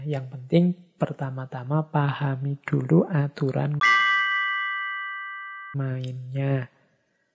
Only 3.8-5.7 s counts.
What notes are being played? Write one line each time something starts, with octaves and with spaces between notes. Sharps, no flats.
D6 G6 B6 C7 F#7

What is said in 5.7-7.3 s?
mainnya.